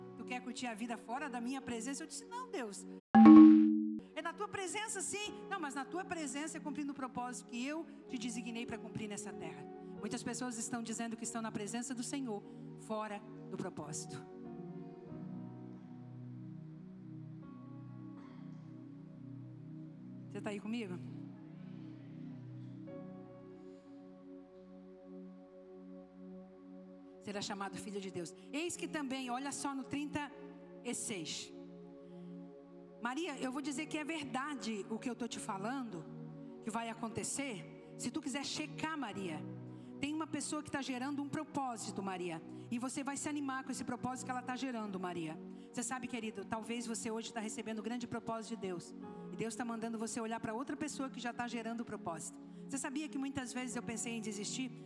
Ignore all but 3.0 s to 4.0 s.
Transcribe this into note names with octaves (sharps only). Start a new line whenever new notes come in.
A3
D#4
D#4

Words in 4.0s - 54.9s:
é na tua presença sim. Não, mas na tua presença é cumprindo o propósito que eu te designei para cumprir nessa terra. Muitas pessoas estão dizendo que estão na presença do Senhor, fora do propósito. Você está aí comigo? Será chamado filho de Deus. Eis que também, olha só no 36. Maria, eu vou dizer que é verdade o que eu estou te falando, que vai acontecer. Se tu quiser checar, Maria, tem uma pessoa que está gerando um propósito, Maria. E você vai se animar com esse propósito que ela está gerando, Maria. Você sabe, querido, talvez você hoje está recebendo o grande propósito de Deus. E Deus está mandando você olhar para outra pessoa que já está gerando o propósito. Você sabia que muitas vezes eu pensei em desistir,